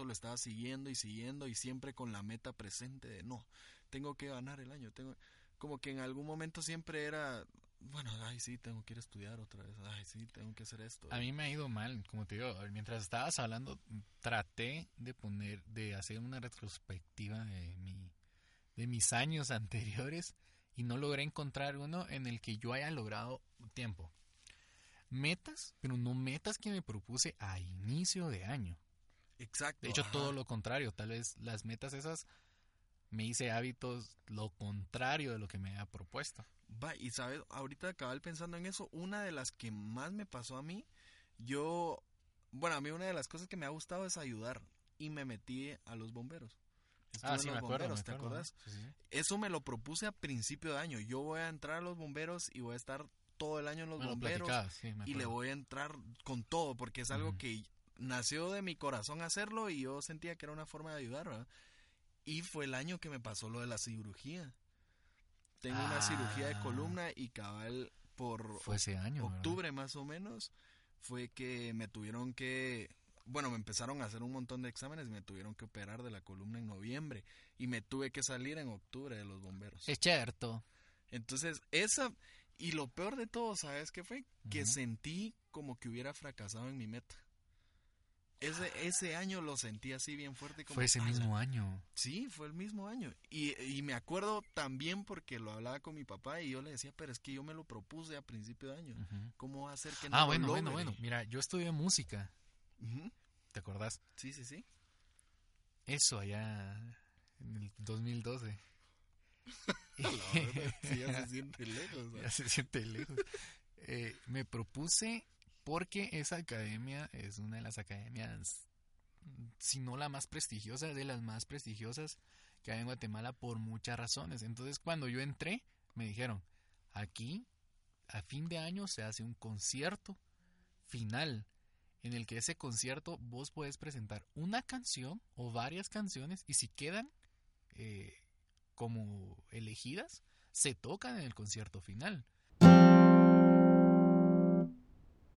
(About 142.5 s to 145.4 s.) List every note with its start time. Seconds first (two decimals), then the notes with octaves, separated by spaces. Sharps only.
142.61 F3 G3 C4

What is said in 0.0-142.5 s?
lo estaba siguiendo y siguiendo y siempre con la meta presente de no, tengo que ganar el año, tengo como que en algún momento siempre era bueno, ay sí, tengo que ir a estudiar otra vez, ay sí, tengo que hacer esto. A mí me ha ido mal, como te digo, mientras estabas hablando, traté de poner, de hacer una retrospectiva de mi, de mis años anteriores y no logré encontrar uno en el que yo haya logrado tiempo. Metas, pero no metas que me propuse a inicio de año. Exacto. De hecho, ajá. todo lo contrario, tal vez las metas esas me hice hábitos lo contrario de lo que me había propuesto. Va, y sabes, ahorita cabal pensando en eso, una de las que más me pasó a mí, yo, bueno, a mí una de las cosas que me ha gustado es ayudar y me metí a los bomberos. Estuve Ah, en sí, los me acuerdo, bomberos, me ¿te acuerdas? Sí, sí, sí. Eso me lo propuse a principio de año. Yo voy a entrar a los bomberos y voy a estar todo el año en los bomberos sí, y le voy a entrar con todo porque es algo que nació de mi corazón hacerlo y yo sentía que era una forma de ayudar, ¿verdad? Y fue el año que me pasó lo de la cirugía. Tengo una cirugía de Ah. columna y cabal por Fue ese año, ¿verdad? octubre más o menos fue que me tuvieron que bueno, me empezaron a hacer un montón de exámenes y me tuvieron que operar de la columna en noviembre y me tuve que salir en octubre de los bomberos. Es cierto. Entonces, esa y lo peor de todo, ¿sabes qué fue? Que sentí como que hubiera fracasado en mi meta. Ese, ese año lo sentí así bien fuerte. Como, Fue ese mismo año. Sí, fue el mismo año. Y, y me acuerdo también porque lo hablaba con mi papá y yo le decía, pero es que yo me lo propuse a principio de año. Ujú. ¿Cómo va a ser que no Ah, lo bueno, bueno, logre? bueno. Mira, yo estudié música. Ujú. ¿Te acordás? Sí, sí, sí. Eso allá en el 2012. La verdad, sí, ya se siente lejos. ¿sabes? ya se siente lejos. Eh, me propuse porque esa academia es una de las academias, si no la más prestigiosa, de las más prestigiosas que hay en Guatemala por muchas razones. Entonces, cuando yo entré, me dijeron, aquí a fin de año se hace un concierto final en el que ese concierto vos podés presentar una canción o varias canciones y si quedan eh, como elegidas se tocan en el concierto final.